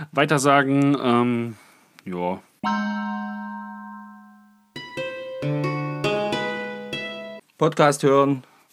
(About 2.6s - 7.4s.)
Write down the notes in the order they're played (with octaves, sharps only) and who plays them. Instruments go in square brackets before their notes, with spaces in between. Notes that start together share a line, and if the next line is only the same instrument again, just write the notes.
[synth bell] G#3 F#5 A#5 C6 E6 G6
[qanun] B5
C5
D3
F#4
G#3
B4
E5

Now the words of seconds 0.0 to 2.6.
Weitersagen. Ähm, ja.